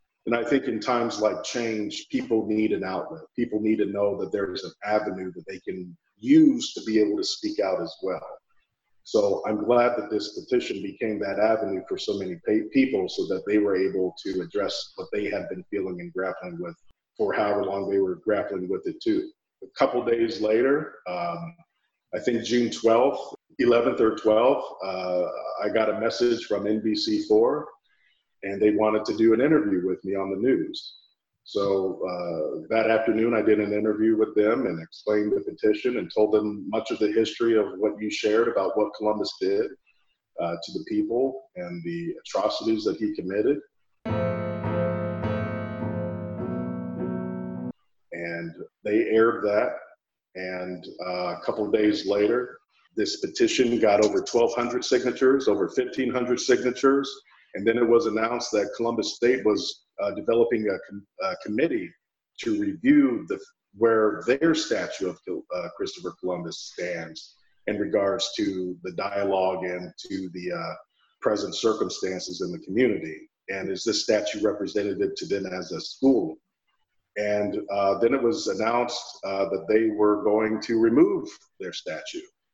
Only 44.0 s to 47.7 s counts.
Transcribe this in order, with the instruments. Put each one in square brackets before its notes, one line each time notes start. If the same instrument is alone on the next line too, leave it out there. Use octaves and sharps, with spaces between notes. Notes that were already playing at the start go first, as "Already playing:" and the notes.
[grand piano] G#2 F3 A3
G#2 F3 A3
G#2 F3 A3
G#2 F3 A3
B2 F#3 A3
B2 F#3 A3
B2